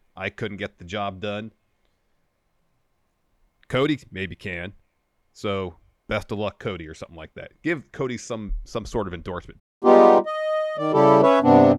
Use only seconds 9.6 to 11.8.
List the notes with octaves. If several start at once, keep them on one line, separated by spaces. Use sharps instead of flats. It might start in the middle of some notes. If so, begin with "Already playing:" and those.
G3 G#3 B3 D#4 F4 G4
D#5
D#3 D5
C#3 G3 E4 G4 A4
C#4 B4 C#5 E5
G2 C3 B3 C4 D4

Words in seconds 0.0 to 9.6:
I couldn't get the job done. Cody maybe can. So best of luck, Cody, or something like that. Give Cody some some sort of endorsement.